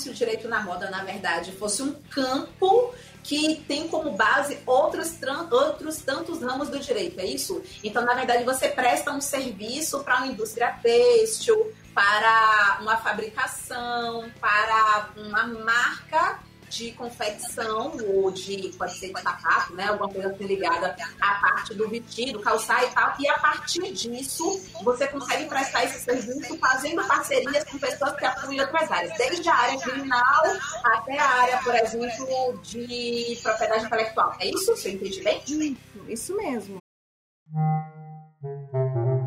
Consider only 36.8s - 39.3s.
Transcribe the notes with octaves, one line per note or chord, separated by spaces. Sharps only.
D#3
C#3
C3
A#2
C3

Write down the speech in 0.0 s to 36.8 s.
se o direito na moda, na verdade, fosse um campo que tem como base outros, outros tantos ramos do direito, é isso? Então, na verdade, você presta um serviço para uma indústria têxtil, para uma fabricação, para uma marca de confecção ou de, pode ser de sapato, né? Alguma coisa assim ligada à parte do vestido, calçar e tal. E a partir disso, você consegue prestar esse serviço fazendo parcerias com pessoas que atuam em outras áreas, desde a área criminal até a área, por exemplo, de propriedade intelectual. É isso? Você entende bem? Isso, isso mesmo,